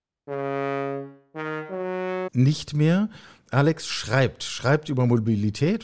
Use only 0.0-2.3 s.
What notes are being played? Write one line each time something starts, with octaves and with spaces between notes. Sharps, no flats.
C#3
D#3
F#3